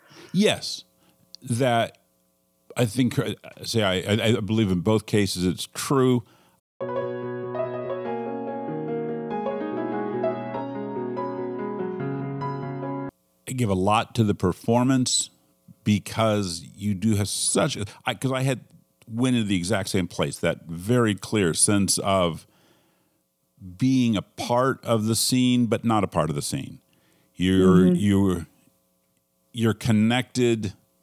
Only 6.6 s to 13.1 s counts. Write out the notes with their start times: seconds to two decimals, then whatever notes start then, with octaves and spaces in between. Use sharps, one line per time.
6.81 B2 C#5
6.88 B4
6.96 C#5
7.01 B2
7.22 B2
7.43 B2
7.55 D#5
7.58 E5
7.64 B2
7.74 D#5
7.85 B2 C#5
8.05 A#3 G#5
8.26 C#4
8.47 C#4
8.68 D#3
8.88 A#3
9.08 A#3
9.30 G#3 G#5
9.46 G#3 C#5
9.60 D#4
9.71 B2
9.77 E4
9.92 G#3 F#4
10.08 G#4
10.13 B2
10.23 E5
10.33 B2
10.54 C#4 A#5
10.75 G#3
10.96 B2
11.17 C#4 B5
11.38 B2
11.59 G#3
11.79 F#3
12.00 C#3
12.21 C#3
12.41 C#3 B5
12.62 C#3
12.83 C#4